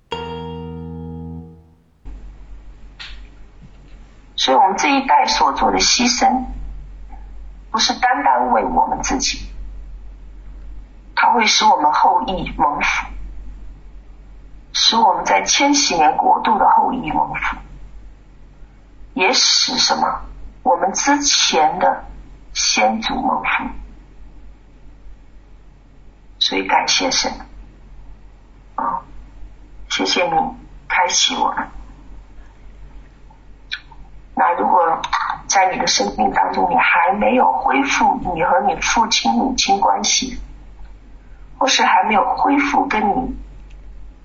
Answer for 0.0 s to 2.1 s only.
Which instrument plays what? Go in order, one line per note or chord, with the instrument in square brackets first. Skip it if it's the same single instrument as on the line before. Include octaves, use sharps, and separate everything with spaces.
[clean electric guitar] E2 A#4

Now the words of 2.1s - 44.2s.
所以我们这一代所做的牺牲，不是单单为我们自己，它会使我们后裔蒙福，使我们在千禧年国度的后裔蒙福，也使什么？我们之前的先祖蒙福。所以感谢神，啊、谢谢你开启我们。那如果在你的生命当中，你还没有恢复你和你父亲母亲关系，或是还没有恢复跟你